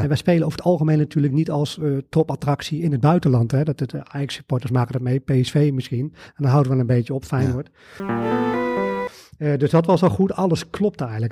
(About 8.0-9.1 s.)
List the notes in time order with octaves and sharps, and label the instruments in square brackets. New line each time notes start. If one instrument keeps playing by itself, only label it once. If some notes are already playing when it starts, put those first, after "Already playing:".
Already playing: [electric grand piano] G3
A#2
[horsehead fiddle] A4
[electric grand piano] B3
[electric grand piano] F4 [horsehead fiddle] B4
[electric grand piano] G3